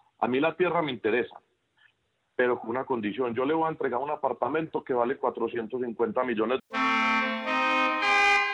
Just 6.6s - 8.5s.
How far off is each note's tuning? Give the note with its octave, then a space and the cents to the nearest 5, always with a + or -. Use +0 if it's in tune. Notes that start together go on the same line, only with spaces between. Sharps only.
A3 +30 C4 +0
C4 -10 D#4 +0
G#4 -45 G5 +0 C6 +0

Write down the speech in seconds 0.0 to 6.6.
a mí la tierra me interesa, pero con una condición, yo le voy a entregar un apartamento que vale 450 millones